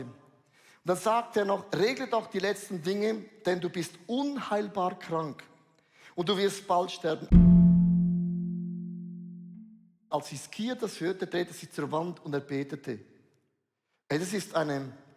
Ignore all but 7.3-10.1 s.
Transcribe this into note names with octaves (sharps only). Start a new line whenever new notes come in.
F3 A3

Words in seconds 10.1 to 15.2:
Als Hiskia das hörte, drehte sich zur Wand und er betete. Hey, das ist eine